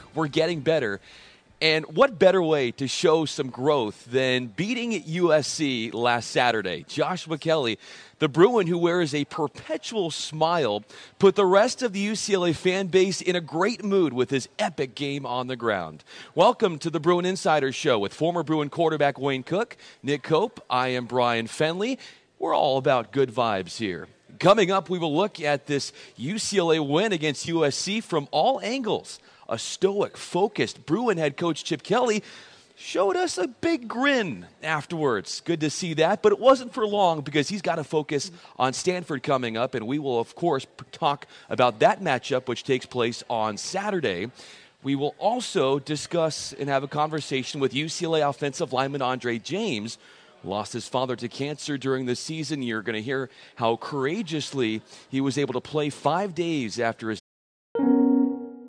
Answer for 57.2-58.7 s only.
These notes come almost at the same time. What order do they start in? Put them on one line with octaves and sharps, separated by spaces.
A#4 C#4 B3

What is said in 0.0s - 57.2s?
we're getting better. And what better way to show some growth than beating USC last Saturday? Joshua Kelly, the Bruin who wears a perpetual smile, put the rest of the UCLA fan base in a great mood with his epic game on the ground. Welcome to the Bruin Insider Show with former Bruin quarterback Wayne Cook, Nick Cope. I am Brian Finley. We're all about good vibes here. Coming up, we will look at this UCLA win against USC from all angles a stoic, focused Bruin head coach Chip Kelly showed us a big grin afterwards. Good to see that, but it wasn't for long because he's got to focus on Stanford coming up, and we will, of course, talk about that matchup, which takes place on Saturday. We will also discuss and have a conversation with UCLA offensive lineman Andre James, lost his father to cancer during the season. You're going to hear how courageously he was able to play five days after his